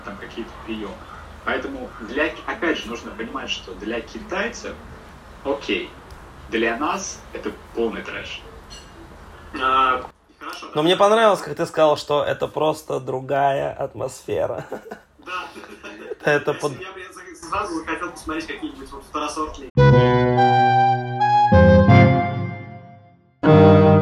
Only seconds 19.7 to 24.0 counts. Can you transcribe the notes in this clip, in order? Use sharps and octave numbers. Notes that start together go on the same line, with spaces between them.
C#2 B4
B2 B4
G5
G#5
E2 G2 C5
G#2 C3 F3 F5
G2 D#3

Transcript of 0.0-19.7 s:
там какие-то приемы. Поэтому, для, опять же, нужно понимать, что для китайцев, окей, для нас это полный трэш. А, Хорошо. Но мне понравилось, как ты сказал, что это просто другая атмосфера. Да. Это под... Я сразу хотел посмотреть какие-нибудь вот второсортные